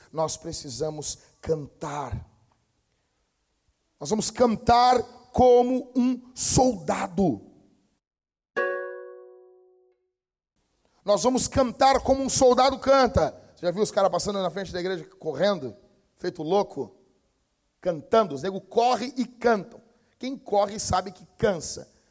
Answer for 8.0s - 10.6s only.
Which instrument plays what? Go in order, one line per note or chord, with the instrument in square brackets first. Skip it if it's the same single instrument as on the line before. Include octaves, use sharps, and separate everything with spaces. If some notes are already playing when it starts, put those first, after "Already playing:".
[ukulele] F#4 B4 C#5